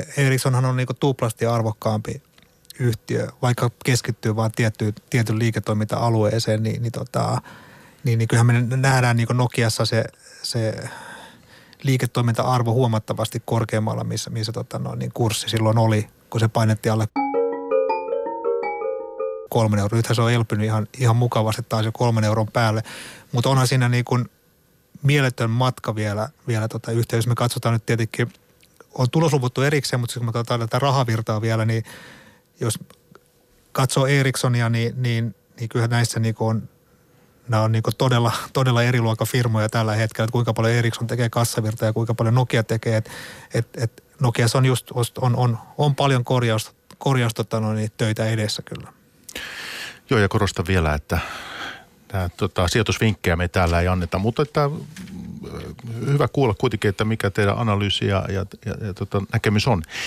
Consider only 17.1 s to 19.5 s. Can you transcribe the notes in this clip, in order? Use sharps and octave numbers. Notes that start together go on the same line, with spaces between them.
C#4 G#5
F4 A#4 C#5
F4
A4 C5
F#4 A5
A#4 C#5
E4
G4 A#4 C#5
F4 G#5
A4 C5
E4
A4 C5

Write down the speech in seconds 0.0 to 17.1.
Ericssonhan on niin tuplasti arvokkaampi yhtiö, vaikka keskittyy vain tiettyyn, tietyn liiketoiminta-alueeseen, niin, niin, tota, niin, niin kyllähän me nähdään niin Nokiassa se, se liiketoiminta-arvo huomattavasti korkeammalla, missä, missä tota, no, niin kurssi silloin oli, kun se painettiin alle